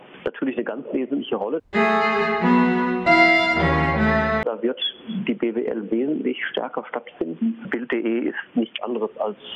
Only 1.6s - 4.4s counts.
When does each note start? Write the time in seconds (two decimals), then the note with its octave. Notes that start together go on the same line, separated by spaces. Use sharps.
1.74 A3 G#4
2.39 F#3 B3
3.06 E4 F5
3.56 D#2 C#4
3.98 A3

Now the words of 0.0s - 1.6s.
natürlich eine ganz wesentliche Rolle.